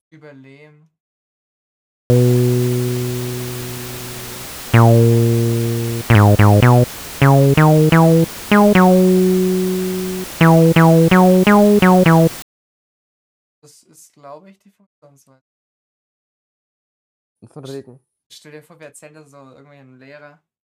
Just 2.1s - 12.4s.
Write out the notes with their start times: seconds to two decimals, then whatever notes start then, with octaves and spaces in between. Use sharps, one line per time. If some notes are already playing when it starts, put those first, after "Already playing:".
Already playing: B2
4.74 A#2
6.10 A#2
6.15 G#2
6.39 G#2
6.62 B2
7.22 C#3
7.57 D#3
7.92 E3
8.51 G#3
8.75 F#3
10.41 E3
10.76 E3
11.11 F#3
11.47 G#3
11.82 F#3
12.06 E3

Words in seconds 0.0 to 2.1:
überleben.